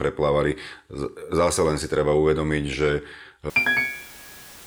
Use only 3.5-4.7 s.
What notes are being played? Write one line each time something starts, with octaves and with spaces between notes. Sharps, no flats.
D7
G#6
C#7